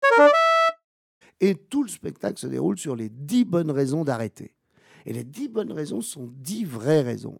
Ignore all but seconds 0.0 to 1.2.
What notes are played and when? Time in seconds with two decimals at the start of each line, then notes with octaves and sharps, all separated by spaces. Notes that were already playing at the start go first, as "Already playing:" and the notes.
0.04 C#5
0.11 A#4
0.18 D4
0.26 D5
0.33 E5